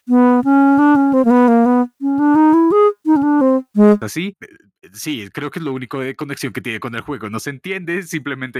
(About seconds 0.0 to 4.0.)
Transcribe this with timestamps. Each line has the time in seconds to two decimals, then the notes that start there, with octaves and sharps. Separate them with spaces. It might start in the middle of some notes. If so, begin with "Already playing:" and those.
0.09 B3
0.44 C#4
0.79 D4
0.96 C#4
1.13 C4
1.25 A#3
1.30 B3
1.48 A#3
1.66 B3
2.02 C#4
2.19 D4
2.35 D#4
2.54 E4
2.72 G#4
3.06 D#4
3.16 C#4
3.23 D4
3.41 C4
3.76 G#3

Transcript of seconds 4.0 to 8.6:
así, eh, sí, creo que es lo único de conexión que tiene con el juego. No se entiende, simplemente